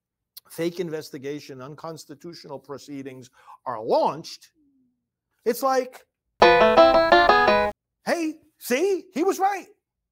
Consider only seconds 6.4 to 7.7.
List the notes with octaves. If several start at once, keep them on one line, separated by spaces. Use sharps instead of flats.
F3 B4
A3
C4 E4
E4
D4 F4
B3 G#4
G#3 B4